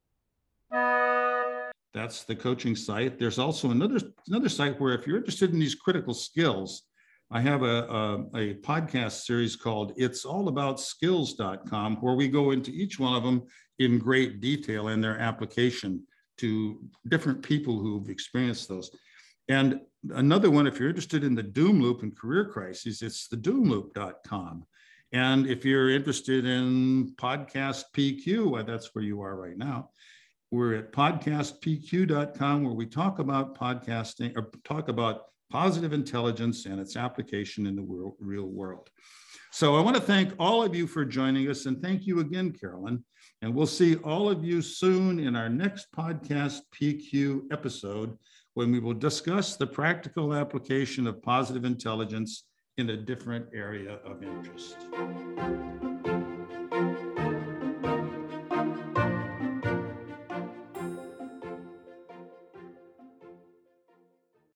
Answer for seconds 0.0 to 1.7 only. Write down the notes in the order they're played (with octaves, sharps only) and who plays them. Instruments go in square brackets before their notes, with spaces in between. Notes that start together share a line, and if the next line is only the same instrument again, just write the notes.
[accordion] B3 [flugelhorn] D#5